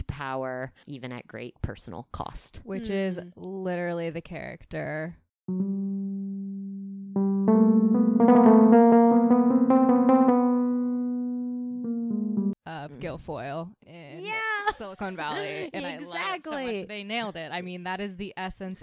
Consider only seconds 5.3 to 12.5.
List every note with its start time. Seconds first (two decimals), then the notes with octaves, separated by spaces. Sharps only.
5.48 F#3
5.60 G3
7.16 G3
7.48 A3
7.55 A#3
7.94 B3
8.20 A#3
8.28 B3
8.35 A#3
8.46 A3
8.72 A#3
8.92 A#3
9.11 B3
9.31 B3
9.50 C4
9.70 C4
9.89 B3
10.09 C4
10.28 B3
11.84 A#3
12.11 G#3
12.37 G3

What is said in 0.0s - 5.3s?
power even at great personal cost. Which is hmm. literally the character